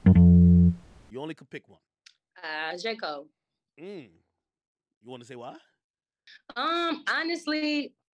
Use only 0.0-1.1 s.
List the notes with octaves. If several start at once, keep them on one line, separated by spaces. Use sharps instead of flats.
F#2
F2